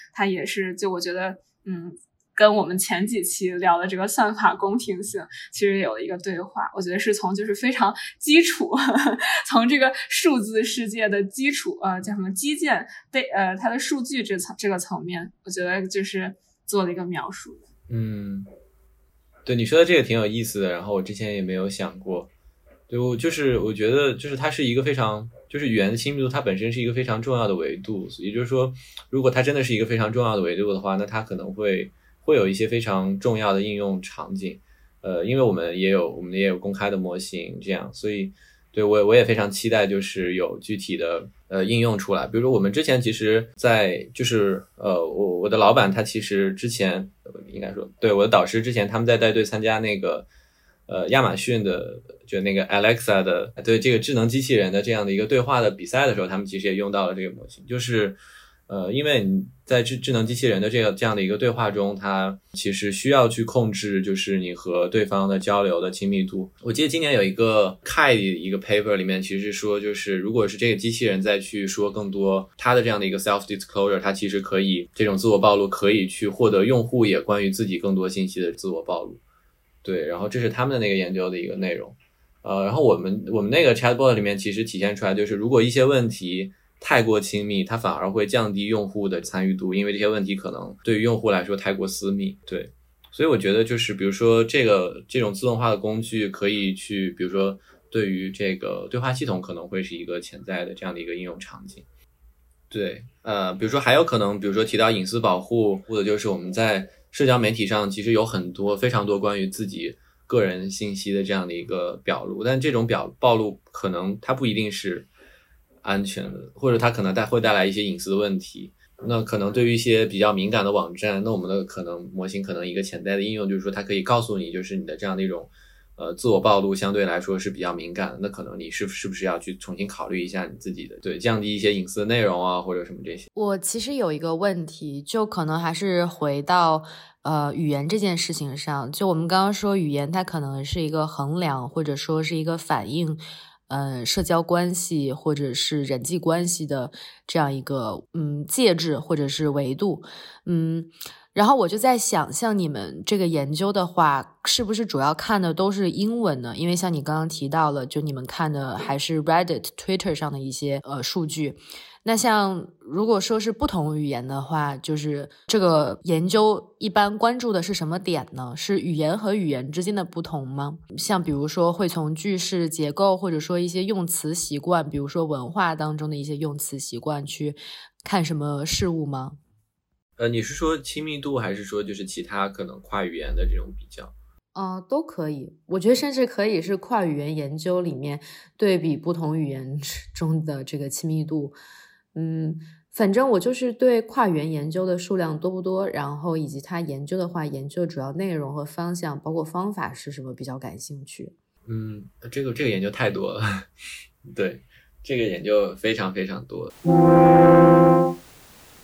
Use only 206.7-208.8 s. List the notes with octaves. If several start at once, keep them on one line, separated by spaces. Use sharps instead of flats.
E3 F3 C4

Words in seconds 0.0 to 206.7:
它也是，就我觉得，嗯。跟我们前几期聊的这个算法公平性，其实有了一个对话。我觉得是从就是非常基础，从这个数字世界的基础，呃，叫什么基建对，呃，它的数据这层这个层面，我觉得就是做了一个描述。嗯，对你说的这个挺有意思的。然后我之前也没有想过，对我就是我觉得就是它是一个非常就是语言的亲密度，它本身是一个非常重要的维度。也就是说，如果它真的是一个非常重要的维度的话，那它可能会。会有一些非常重要的应用场景，呃，因为我们也有我们也有公开的模型，这样，所以对我我也非常期待，就是有具体的呃应用出来。比如说，我们之前其实，在就是呃，我我的老板他其实之前应该说，对我的导师之前他们在带队参加那个 呃亚马逊的就那个 Alexa 的对这个智能机器人的这样的一个对话的比赛的时候，他们其实也用到了这个模型，就是。呃，因为你在智智能机器人的这个这样的一个对话中，它其实需要去控制，就是你和对方的交流的亲密度。我记得今年有一个 Kai 一个 paper 里面，其实说，就是如果是这个机器人再去说更多它的这样的一个 self disclosure，它其实可以这种自我暴露可以去获得用户也关于自己更多信息的自我暴露。对，然后这是他们的那个研究的一个内容。呃，然后我们我们那个 chatbot 里面其实体现出来就是，如果一些问题太过亲密，它反而会降低用户的参与度，因为这些问题可能对于用户来说太过私密。对，所以我觉得就是，比如说这个这种自动化的工具可以去，比如说对于这个对话系统可能会是一个潜在的这样的一个应用场景。对，呃，比如说还有可能，比如说提到隐私保护，或者就是我们在社交媒体上其实有很多非常多关于自己。个人信息的这样的一个表露，但这种表暴露可能它不一定是安全的，或者它可能带会带来一些隐私的问题。那可能对于一些比较敏感的网站，那我们的可能模型可能一个潜在的应用就是说，它可以告诉你，就是你的这样的一种呃自我暴露相对来说是比较敏感，那可能你是是不是要去重新考虑一下你自己的对降低一些隐私的内容啊，或者什么这些。我其实有一个问题，就可能还是回到。呃，语言这件事情上，就我们刚刚说，语言它可能是一个衡量，或者说是一个反映，嗯，社交关系或者是人际关系的这样一个嗯介质或者是维度，嗯，然后我就在想，像你们这个研究的话，是不是主要看的都是英文呢？因为像你刚刚提到了，就你们看的还是 Reddit、Twitter 上的一些呃数据。那像如果说是不同语言的话，就是这个研究一般关注的是什么点呢？是语言和语言之间的不同吗？像比如说会从句式结构，或者说一些用词习惯，比如说文化当中的一些用词习惯去看什么事物吗？呃，你是说亲密度，还是说就是其他可能跨语言的这种比较？啊，都可以。我觉得甚至可以是跨语言研究里面对比不同语言中的这个亲密度。嗯，反正我就是对跨语言研究的数量多不多，然后以及它研究的话，研究主要内容和方向，包括方法是什么比较感兴趣。嗯，这个这个研究太多了，对，这个研究非常非常多。